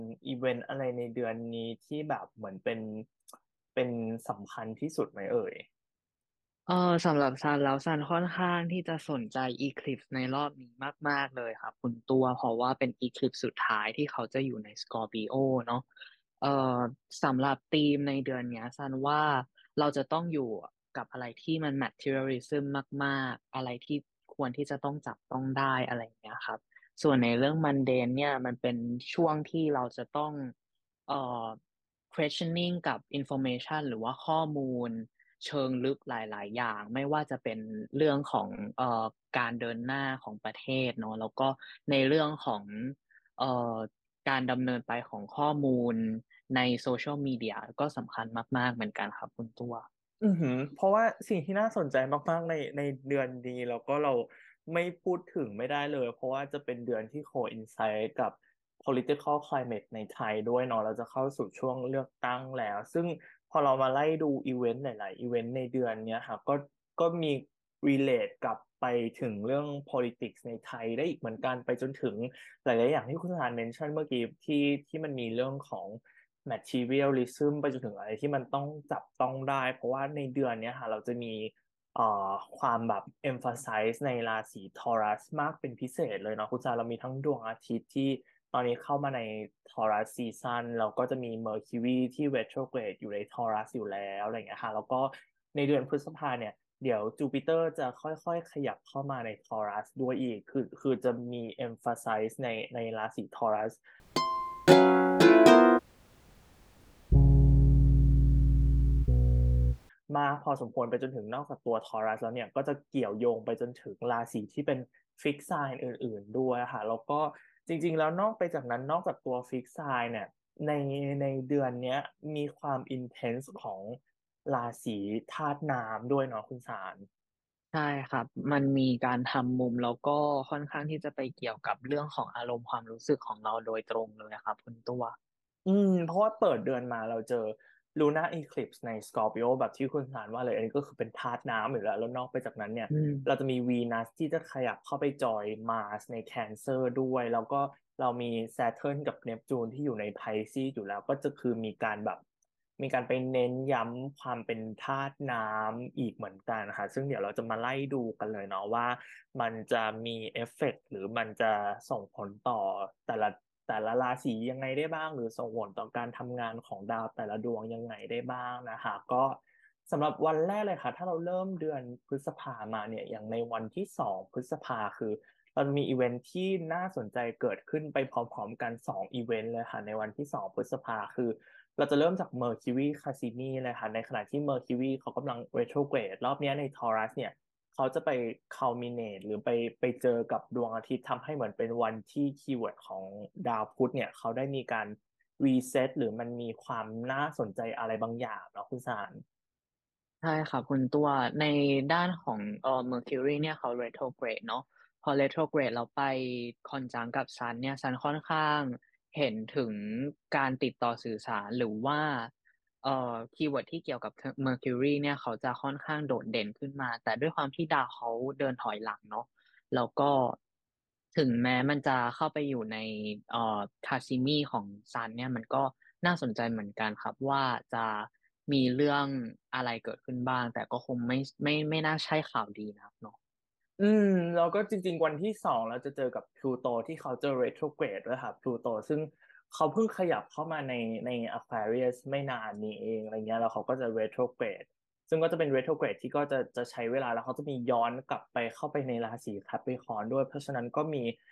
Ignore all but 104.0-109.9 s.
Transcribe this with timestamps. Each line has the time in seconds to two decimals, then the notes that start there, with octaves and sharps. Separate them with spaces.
104.16 C6
104.68 F#3 C#4 B4 F5
105.20 A3 E4 F4 B4
105.46 B3 A#4 C5
107.12 A#1 C#3
109.08 B1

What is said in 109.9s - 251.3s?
มากพอสมควรไปจนถึงนอกจากตัว Taurus แล้วเนี่ย ก็จะเกี่ยวโยงไปจนถึงราศีที่เป็น fixed sign อื่น ๆ ด้วยค่ะแล้วก็ จริง ๆ แล้วนอกไปจากนั้นนอกจากตัว fixed sign เนี่ย ในในเดือนเนี้ย มีความ intense ของ ราศีธาตุน้ำด้วยเนาะคุณสารใช่ครับ มันมีการทำมุมแล้วก็ค่อนข้างที่จะไปเกี่ยวกับเรื่องของอารมณ์ความรู้สึกของเราโดยตรงเลยครับคุณตัวอืม เพราะว่าเปิดเดือนมาเราเจอ lunar eclipse ใน Scorpio แบบที่คุณสารว่าเลยอันนี้ก็คือเป็นธาตุน้ำอยู่แล้ว แล้วนอกไปจากนั้นเนี่ยอืมเราจะมีวีนัสที่จะขยับเข้าไป join Mars ใน Cancer ด้วย แล้วก็ เรามี Saturn กับ Neptune ที่อยู่ใน Pisces อยู่แล้ว ก็จะคือมีการแบบ มีการไปเน้นย้ำความเป็นธาตุน้ำอีกเหมือนกันนะคะซึ่งเดี๋ยวเราจะมาไล่ดูกันเลยเนาะว่ามันจะมีเอฟเฟกต์หรือมันจะส่งผลต่อแต่ละแต่ละราศียังไงได้บ้าง หรือส่งผลต่อการทำงานของดาวแต่ละดวงยังไงได้บ้างนะคะก็สำหรับวันแรกเลยค่ะ ถ้าเราเริ่มเดือนพฤษภามาเนี่ยอย่างในวันที่สองพฤษภาคือเรามีอีเวนท์ที่น่าสนใจเกิดขึ้นไปพร้อมๆกันสองอีเวนต์เลยค่ะ ในวันที่สองพฤษภาคือ เราจะเริ่มจาก Mercury cazimi เลยค่ะในขณะที่ Mercury เขากำลัง retrograde รอบนี้ใน Taurus เนี่ย เขาจะไป culminate หรือไป ไปเจอกับดวงอาทิตย์ทำให้เหมือนเป็นวันที่ keyword ของ ดาวพุธเนี่ย เขาได้มีการ reset หรือมันมีความน่าสนใจอะไรบางอย่างเนาะคุณสาร ใช่ครับคุณตัวใน ด้านของเอ่อ Mercury เนี่ยเขา retrograde เนาะ พอ retrograde เราไป conjunct กับ Sun เนี่ย Sun ค่อนข้าง เห็นถึงการติดต่อสื่อสารหรือว่าเอ่อ keyword ที่เกี่ยวกับ Mercury เนี่ยเขาจะค่อนข้างโดดเด่นขึ้นมา แต่ด้วยความที่ดาวเขา เดินถอยหลังเนาะแล้วก็ถึงแม้มันจะเข้าไปอยู่ใน เอ่อ cazimi ของ Sun เนี่ยมันก็ น่าสนใจเหมือนกันครับ ว่าจะมีเรื่องอะไรเกิดขึ้นบ้าง แต่ก็คงไม่ไม่ไม่น่าใช่ข่าวดีนะครับเนาะอืม แล้วก็จริง ๆ วันที่สองเราจะเจอกับพลูโตที่เขาจะ retrograde ด้วยครับพลูโตซึ่ง เขาเพิ่งขยับเข้ามาใน ใน Aquarius ไม่นานนี้เองอะไรเงี้ยแล้วเขาก็จะ retrograde ซึ่งก็จะเป็น retrograde ที่ก็จะจะใช้เวลาแล้วเขาจะมีย้อนกลับไปเข้าไปในราศี Capricorn ด้วย เพราะฉะนั้นก็มี